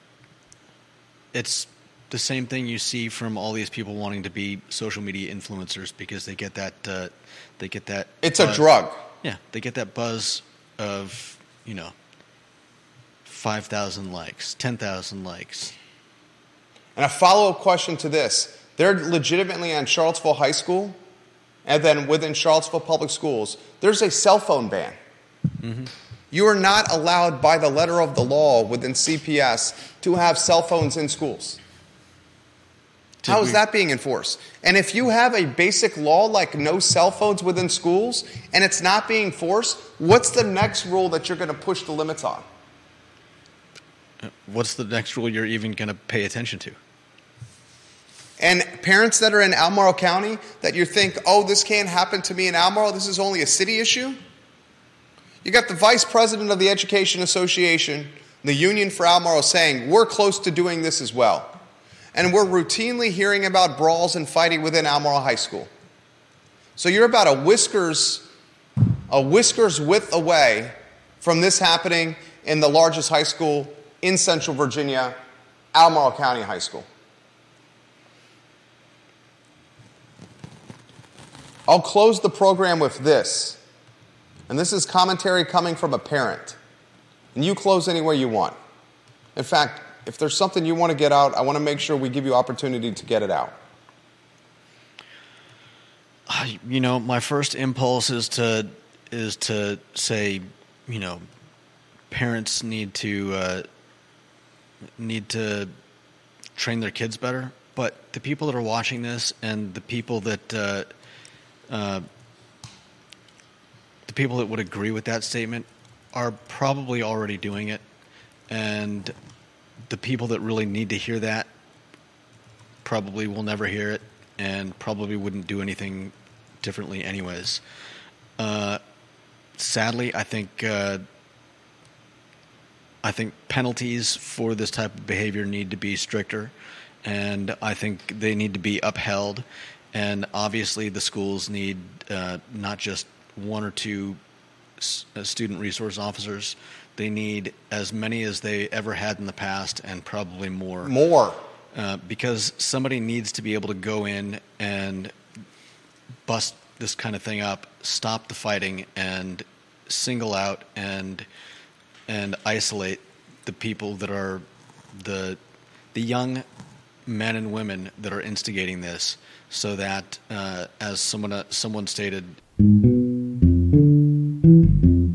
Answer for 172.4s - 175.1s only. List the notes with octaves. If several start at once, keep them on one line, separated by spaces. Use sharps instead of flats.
G#2
B2
F2
D3
E3
G1
F2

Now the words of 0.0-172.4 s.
It's the same thing you see from all these people wanting to be social media influencers because they get that uh, they get that. It's buzz. a drug. Yeah, they get that buzz of you know five thousand likes, ten thousand likes. And a follow up question to this they're legitimately on Charlottesville High School, and then within Charlottesville Public Schools, there's a cell phone ban. Mm-hmm. You are not allowed by the letter of the law within CPS to have cell phones in schools. Did How is we... that being enforced? And if you have a basic law like no cell phones within schools and it's not being enforced, what's the next rule that you're going to push the limits on? what's the next rule you're even going to pay attention to? And parents that are in Albemarle County that you think, oh, this can't happen to me in Albemarle, this is only a city issue. You got the vice president of the Education Association, the Union for Albemarle, saying, we're close to doing this as well. And we're routinely hearing about brawls and fighting within Albemarle High School. So you're about a whiskers, a whiskers width away from this happening in the largest high school in Central Virginia, Albemarle County High School. I'll close the program with this. And this is commentary coming from a parent. And you close any way you want. In fact, if there's something you want to get out, I want to make sure we give you opportunity to get it out. You know, my first impulse is to is to say, you know, parents need to uh, need to train their kids better. But the people that are watching this and the people that uh, uh, the people that would agree with that statement are probably already doing it, and the people that really need to hear that probably will never hear it and probably wouldn't do anything differently, anyways. Uh, sadly, I think uh, I think penalties for this type of behavior need to be stricter, and I think they need to be upheld. And obviously, the schools need uh, not just one or two uh, student resource officers. They need as many as they ever had in the past, and probably more. More. Uh, because somebody needs to be able to go in and bust this kind of thing up, stop the fighting, and single out and and isolate the people that are the the young men and women that are instigating this so that, uh, as someone uh, someone stated,